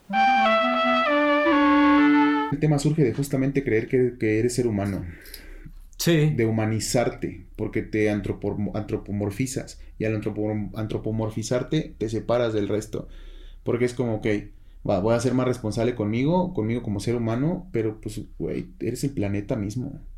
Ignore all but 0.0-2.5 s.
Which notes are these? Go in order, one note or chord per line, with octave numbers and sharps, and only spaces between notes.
G3
A3 G5
B3
A3
E5
B3
E5
B3
D4 D5
E4
D4 C#5
A4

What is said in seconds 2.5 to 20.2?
el tema surge de justamente creer que, que eres ser humano, Sí. de humanizarte, porque te antropo- antropomorfizas y al antropo- antropomorfizarte te separas del resto, porque es como, ok, va, voy a ser más responsable conmigo, conmigo como ser humano, pero pues, güey, eres el planeta mismo.